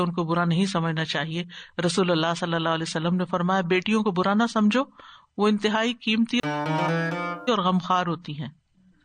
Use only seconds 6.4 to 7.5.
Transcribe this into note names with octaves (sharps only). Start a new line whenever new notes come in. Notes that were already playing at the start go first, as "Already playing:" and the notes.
D3
D#3
F3
E3
F3